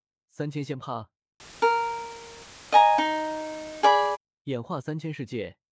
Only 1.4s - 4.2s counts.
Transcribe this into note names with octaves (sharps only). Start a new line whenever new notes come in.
A#4
D#5 G#5 A#5
D#4
G#4 D5 B5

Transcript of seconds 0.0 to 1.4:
三千仙帕，